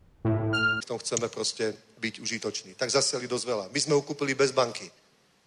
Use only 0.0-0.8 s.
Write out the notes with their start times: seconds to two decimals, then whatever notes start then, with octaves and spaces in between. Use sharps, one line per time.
0.25 A2
0.53 F6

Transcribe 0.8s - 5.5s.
v tom chceme proste byť užitoční. Tak zasiali dosť veľa. My sme ho kúpili bez banky.